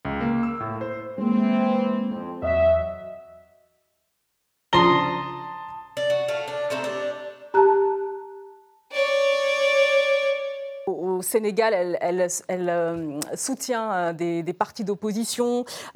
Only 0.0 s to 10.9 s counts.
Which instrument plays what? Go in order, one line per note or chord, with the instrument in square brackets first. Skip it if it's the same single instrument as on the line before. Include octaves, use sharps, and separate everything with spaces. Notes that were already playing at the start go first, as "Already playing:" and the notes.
[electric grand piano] C#2
A#3
E6
A2
C5
[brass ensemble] E3 C4 [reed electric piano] G#3 A#3
[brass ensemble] F2 C4
[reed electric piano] E2 D#5 [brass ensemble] F#3 F#4 E5
[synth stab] C#3 F3 D4 [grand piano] A5 G7 [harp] A#5 C6 D#6
[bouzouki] D5
F#4
A3 F5
D4
A3 C4 D#4 A4
D4 G4
[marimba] G4 F#6 [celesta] A5 A#5
[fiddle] C#5 D5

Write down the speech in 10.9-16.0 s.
Sénégal, elle, soutient des, partis d'opposition,